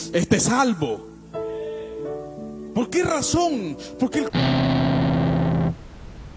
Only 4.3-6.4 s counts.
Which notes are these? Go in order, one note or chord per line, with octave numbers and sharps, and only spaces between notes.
E2 C3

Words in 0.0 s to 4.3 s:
esté salvo. ¿Por qué razón? Porque el